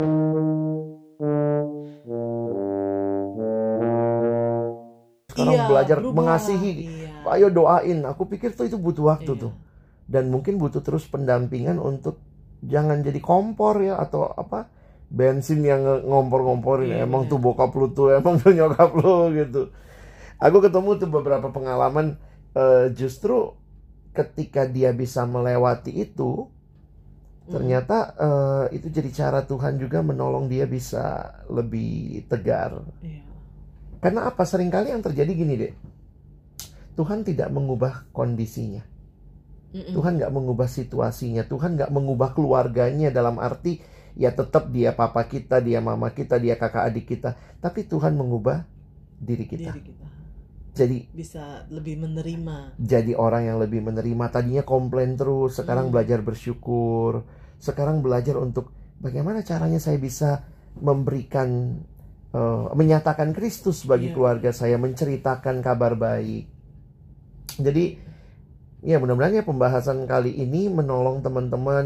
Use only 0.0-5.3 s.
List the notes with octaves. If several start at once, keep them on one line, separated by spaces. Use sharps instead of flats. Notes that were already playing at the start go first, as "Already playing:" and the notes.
Already playing: D#3
D#3
D3
A#2
G2
A2
A#2
A#2